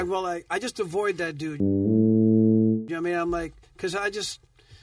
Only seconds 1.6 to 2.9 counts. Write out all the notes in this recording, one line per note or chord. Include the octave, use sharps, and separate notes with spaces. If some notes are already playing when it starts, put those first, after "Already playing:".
Already playing: G2
A2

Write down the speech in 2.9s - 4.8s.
You know what I mean? I'm like, because I just,